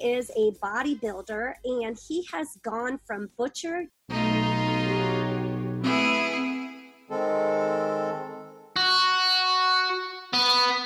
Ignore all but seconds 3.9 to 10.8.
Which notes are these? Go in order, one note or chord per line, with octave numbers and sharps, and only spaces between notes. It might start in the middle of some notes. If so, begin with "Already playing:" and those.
B1 A3 D#4 F4
F#4 G4 C#5
A3 B3 C4 E4 G#4 E5
D#3 G#3 C4 A4
F#4
B3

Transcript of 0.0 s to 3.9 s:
is a bodybuilder and he has gone from butcher